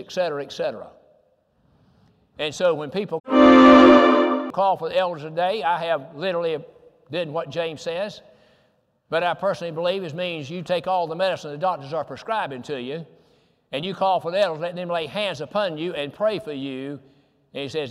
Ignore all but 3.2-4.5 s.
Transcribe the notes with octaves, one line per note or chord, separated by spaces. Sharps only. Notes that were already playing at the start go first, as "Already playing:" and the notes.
C4 D#4 F4 A4 D5